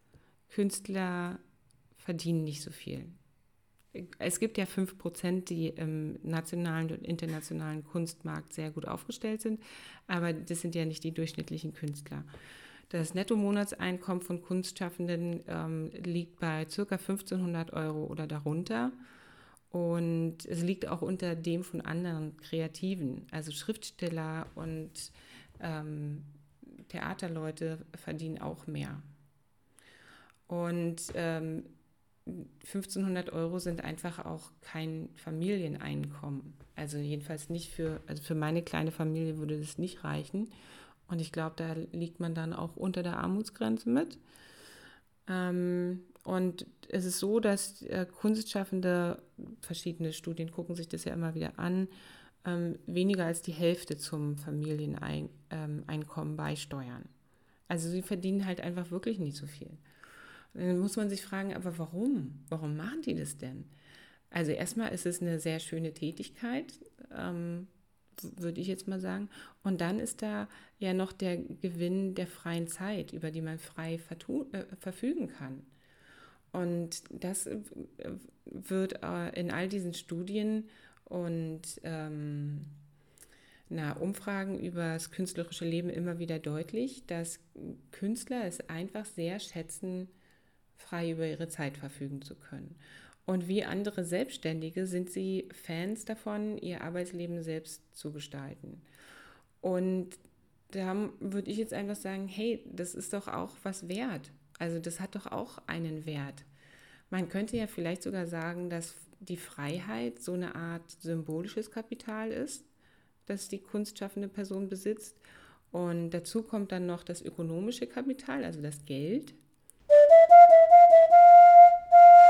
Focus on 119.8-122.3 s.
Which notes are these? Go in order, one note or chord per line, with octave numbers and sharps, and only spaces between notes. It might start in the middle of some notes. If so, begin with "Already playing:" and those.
D5
E5
F5
E5
F5
E5
F5
F5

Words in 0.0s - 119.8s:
Künstler verdienen nicht so viel. Es gibt ja 5%, die im nationalen und internationalen Kunstmarkt sehr gut aufgestellt sind, aber das sind ja nicht die durchschnittlichen Künstler. Das Nettomonatseinkommen von Kunstschaffenden ähm, liegt bei ca. 1500 Euro oder darunter. Und es liegt auch unter dem von anderen Kreativen. Also Schriftsteller und ähm, Theaterleute verdienen auch mehr. Und ähm, 1500 Euro sind einfach auch kein Familieneinkommen. Also jedenfalls nicht für, also für meine kleine Familie würde das nicht reichen. Und ich glaube, da liegt man dann auch unter der Armutsgrenze mit. Ähm, und es ist so, dass äh, Kunstschaffende, verschiedene Studien gucken sich das ja immer wieder an, ähm, weniger als die Hälfte zum Familieneinkommen ähm, beisteuern. Also sie verdienen halt einfach wirklich nicht so viel. Dann muss man sich fragen, aber warum? Warum machen die das denn? Also erstmal ist es eine sehr schöne Tätigkeit, ähm, würde ich jetzt mal sagen. Und dann ist da ja noch der Gewinn der freien Zeit, über die man frei äh, verfügen kann. Und das wird äh, in all diesen Studien und ähm, na, Umfragen über das künstlerische Leben immer wieder deutlich, dass Künstler es einfach sehr schätzen, frei über ihre Zeit verfügen zu können. Und wie andere Selbstständige sind sie Fans davon, ihr Arbeitsleben selbst zu gestalten. Und da würde ich jetzt einfach sagen, hey, das ist doch auch was wert. Also das hat doch auch einen Wert. Man könnte ja vielleicht sogar sagen, dass die Freiheit so eine Art symbolisches Kapital ist, das die kunstschaffende Person besitzt. Und dazu kommt dann noch das ökonomische Kapital, also das Geld.